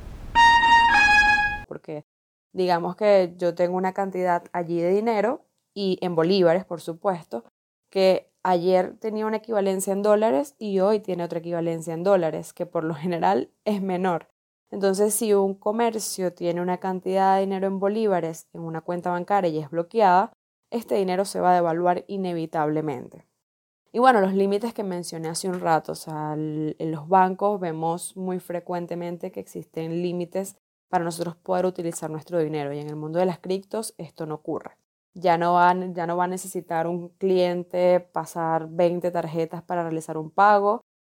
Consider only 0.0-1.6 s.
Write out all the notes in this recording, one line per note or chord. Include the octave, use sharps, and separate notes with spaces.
A#5
A#5
G#5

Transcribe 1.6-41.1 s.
porque digamos que yo tengo una cantidad allí de dinero y en bolívares, por supuesto, que ayer tenía una equivalencia en dólares y hoy tiene otra equivalencia en dólares, que por lo general es menor. Entonces, si un comercio tiene una cantidad de dinero en bolívares en una cuenta bancaria y es bloqueada, este dinero se va a devaluar inevitablemente. Y bueno, los límites que mencioné hace un rato, o sea, en los bancos vemos muy frecuentemente que existen límites para nosotros poder utilizar nuestro dinero y en el mundo de las criptos esto no ocurre. Ya no, ya no va a necesitar un cliente pasar 20 tarjetas para realizar un pago,